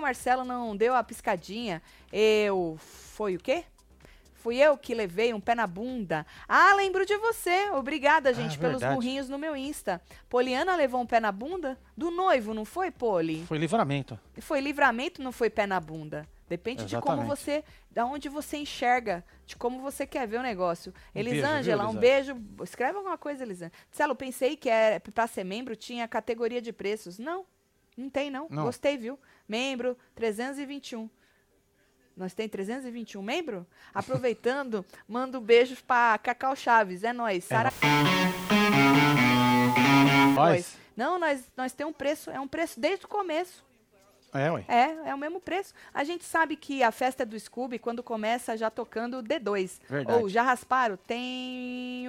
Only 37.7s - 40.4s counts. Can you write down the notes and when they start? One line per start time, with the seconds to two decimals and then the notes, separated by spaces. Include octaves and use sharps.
37.84 D3
38.06 F#3
38.51 G#3
38.73 C#3
38.95 D3
39.18 B2
39.77 B2
39.84 C#3
40.07 C#3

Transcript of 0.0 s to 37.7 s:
Marcelo não deu a piscadinha. Eu. Foi o quê? Fui eu que levei um pé na bunda. Ah, lembro de você. Obrigada, gente, pelos verdade. burrinhos no meu Insta. Poliana levou um pé na bunda? Do noivo, não foi, Poli? Foi livramento. Foi livramento, não foi pé na bunda. Depende de como Exatamente. você, da onde você enxerga, de como você quer ver o negócio. Um Elisângela, beijo, um viu, beijo. Escreve alguma coisa, Elisângela. Marcelo, pensei que era para ser membro tinha categoria de preços. Não, não tem não. Não. Gostei, viu? Membro 321. Nós tem 321 membro? Aproveitando, mando beijos para Cacau Chaves. É nós, Sara